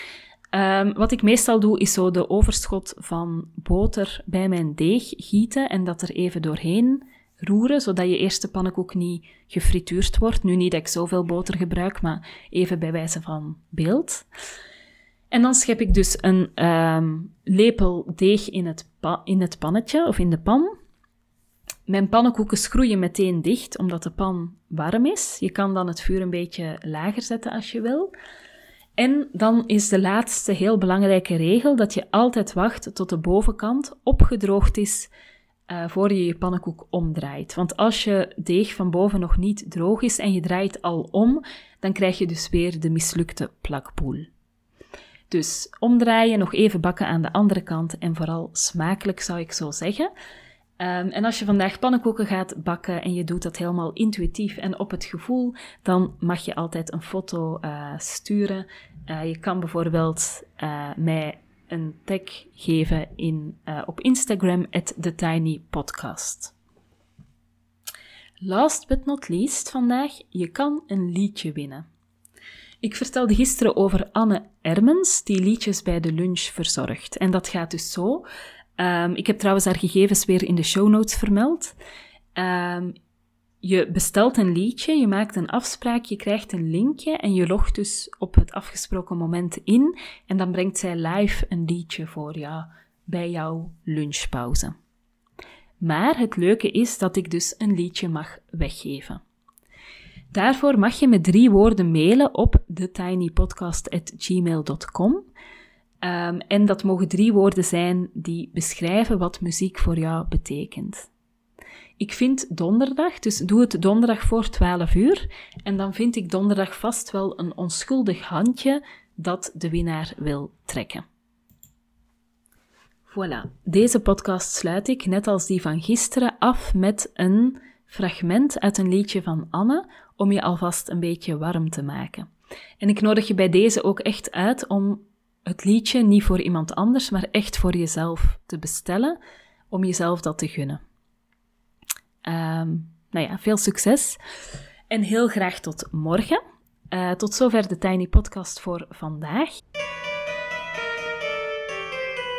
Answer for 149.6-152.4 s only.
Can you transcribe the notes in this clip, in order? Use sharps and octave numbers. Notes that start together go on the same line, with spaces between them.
D5
B4 C#5
D5
B4 D#5
E5
A#4 D#5
D#5
A4 D5
G4 C#5
C5
B4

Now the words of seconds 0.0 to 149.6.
Um, wat ik meestal doe, is zo de overschot van boter bij mijn deeg gieten en dat er even doorheen roeren, zodat je eerste pannenkoek niet gefrituurd wordt. Nu niet dat ik zoveel boter gebruik, maar even bij wijze van beeld. En dan schep ik dus een um, lepel deeg in het, in het pannetje of in de pan. Mijn pannenkoeken schroeien meteen dicht, omdat de pan warm is. Je kan dan het vuur een beetje lager zetten als je wil. En dan is de laatste heel belangrijke regel dat je altijd wacht tot de bovenkant opgedroogd is uh, voor je je pannenkoek omdraait. Want als je deeg van boven nog niet droog is en je draait al om, dan krijg je dus weer de mislukte plakpoel. Dus omdraaien, nog even bakken aan de andere kant en vooral smakelijk zou ik zo zeggen. Um, en als je vandaag pannenkoeken gaat bakken en je doet dat helemaal intuïtief en op het gevoel, dan mag je altijd een foto uh, sturen. Uh, je kan bijvoorbeeld uh, mij een tag geven in, op Instagram, TheTinyPodcast. Last but not least vandaag, je kan een liedje winnen. Ik vertelde gisteren over Anne Ermens, die liedjes bij de lunch verzorgt. En dat gaat dus zo. Um, ik heb trouwens haar gegevens weer in de show notes vermeld. Um, je bestelt een liedje, je maakt een afspraak, je krijgt een linkje en je logt dus op het afgesproken moment in. En dan brengt zij live een liedje voor jou bij jouw lunchpauze. Maar het leuke is dat ik dus een liedje mag weggeven. Daarvoor mag je me drie woorden mailen op thetinypodcast.gmail.com. Um, en dat mogen drie woorden zijn die beschrijven wat muziek voor jou betekent. Ik vind donderdag, dus doe het donderdag voor 12 uur. En dan vind ik donderdag vast wel een onschuldig handje dat de winnaar wil trekken. Voilà, deze podcast sluit ik, net als die van gisteren, af met een fragment uit een liedje van Anne om je alvast een beetje warm te maken. En ik nodig je bij deze ook echt uit om het liedje niet voor iemand anders, maar echt voor jezelf te bestellen, om jezelf dat te gunnen. Um, nou ja, veel succes en heel graag tot morgen. Uh, tot zover de Tiny Podcast voor vandaag.